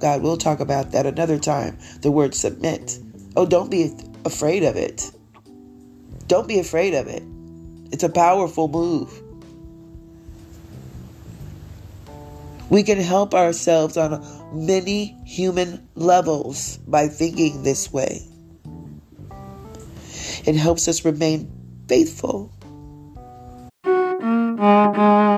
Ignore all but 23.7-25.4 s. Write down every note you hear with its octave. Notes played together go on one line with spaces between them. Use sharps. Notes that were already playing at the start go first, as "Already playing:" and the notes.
F#4
A#3
G#3
G#3